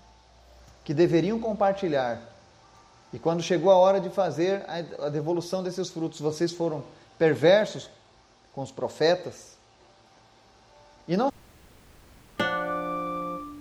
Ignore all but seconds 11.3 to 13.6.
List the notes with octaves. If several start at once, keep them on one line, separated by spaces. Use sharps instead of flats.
F3 D4 F#5 D6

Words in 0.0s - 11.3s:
que deveriam compartilhar, e quando chegou a hora de fazer a devolução desses frutos, vocês foram perversos com os profetas. E não